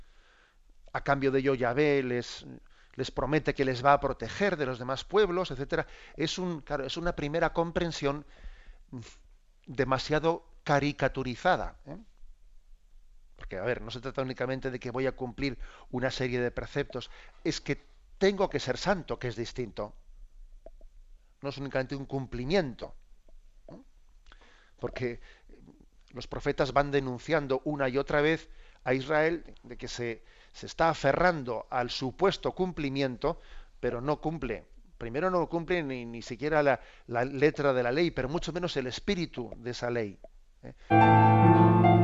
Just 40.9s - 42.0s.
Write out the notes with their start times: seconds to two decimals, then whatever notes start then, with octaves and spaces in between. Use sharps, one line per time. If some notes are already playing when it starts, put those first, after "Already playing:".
Already playing: A2 E3 F5 G5
41.01 A5
41.42 A2 F3
41.84 F5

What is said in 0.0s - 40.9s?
A cambio de ello Yahvé les, les promete que les va a proteger de los demás pueblos, etcétera. Es un claro, es una primera comprensión demasiado caricaturizada. ¿eh? Porque, a ver, no se trata únicamente de que voy a cumplir una serie de preceptos, es que tengo que ser santo, que es distinto. No es únicamente un cumplimiento. Porque los profetas van denunciando una y otra vez a Israel de que se, se está aferrando al supuesto cumplimiento, pero no cumple. Primero no cumple ni, ni siquiera la, letra de la ley, pero mucho menos el espíritu de esa ley. ¿eh?